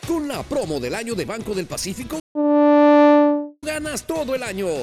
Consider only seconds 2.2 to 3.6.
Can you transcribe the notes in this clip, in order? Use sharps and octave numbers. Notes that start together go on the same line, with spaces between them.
D4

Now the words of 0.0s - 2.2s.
Con la promo del año de Banco del Pacífico